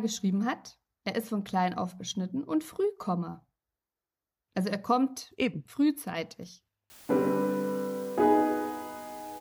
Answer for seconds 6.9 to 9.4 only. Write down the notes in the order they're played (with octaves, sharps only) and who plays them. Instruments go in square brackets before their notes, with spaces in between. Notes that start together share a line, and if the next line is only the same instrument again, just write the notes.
[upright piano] D3 G3 C4 [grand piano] B4
[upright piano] B3 D#4 B4 [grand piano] G#4